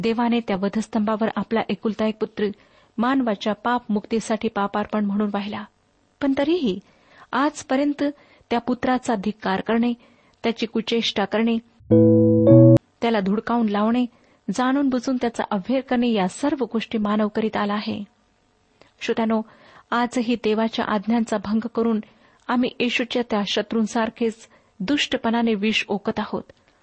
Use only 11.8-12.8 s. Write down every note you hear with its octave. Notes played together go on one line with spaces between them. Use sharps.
A2 A3 E4 B4
B2 B3 E4 C#5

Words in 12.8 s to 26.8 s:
त्याला धुडकावून लावणे जाणून बुजून त्याचा अभ्यर करणे या सर्व गोष्टी मानव करीत आला आहे. श्रोत्यानो आजही देवाच्या आज्ञांचा भंग करून आम्ही येशूच्या त्या शत्रूंसारखेच दुष्टपणाने विष ओकत आहोत.